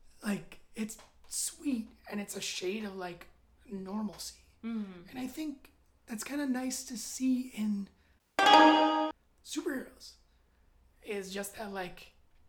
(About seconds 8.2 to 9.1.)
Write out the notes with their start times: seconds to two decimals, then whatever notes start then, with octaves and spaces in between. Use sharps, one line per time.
8.39 G4
8.46 G#4
8.53 D#4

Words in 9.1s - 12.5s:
superheroes. Is just that like,